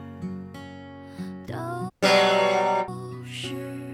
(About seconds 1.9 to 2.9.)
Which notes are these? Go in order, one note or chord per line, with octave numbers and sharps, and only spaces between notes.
B2 F#3 G3